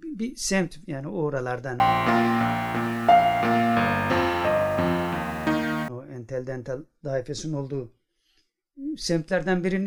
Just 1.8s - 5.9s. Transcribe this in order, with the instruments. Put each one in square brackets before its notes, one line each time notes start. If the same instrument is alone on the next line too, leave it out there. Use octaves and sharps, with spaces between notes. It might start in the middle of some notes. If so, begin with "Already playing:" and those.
Already playing: [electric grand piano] A#1 [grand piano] G5 C6
[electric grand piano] A#2 A#3 F4 A#4
A#1
A#2 A#3
[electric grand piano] A#1 [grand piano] F5
[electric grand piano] A#2 A#3
G1
F2 F3 C4
[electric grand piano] G1 [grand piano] D#5
[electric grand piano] F2 F3 C4
D#2
D#3 A#3 D#4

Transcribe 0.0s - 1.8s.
bir, bir semt yani o oralardan